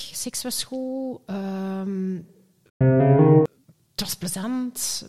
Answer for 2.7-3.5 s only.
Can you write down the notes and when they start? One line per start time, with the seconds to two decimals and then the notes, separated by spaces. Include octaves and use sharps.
2.81 C3
3.00 C#3
3.19 D#3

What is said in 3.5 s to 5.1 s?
het was plezant.